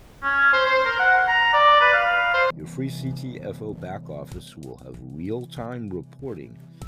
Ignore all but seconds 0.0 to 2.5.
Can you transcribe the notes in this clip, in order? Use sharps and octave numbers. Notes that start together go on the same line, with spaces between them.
C#4
C5
C5
A#4
F#5
A#5
D5
B4
F5
C5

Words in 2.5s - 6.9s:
Your free CTFO back office will have real time reporting.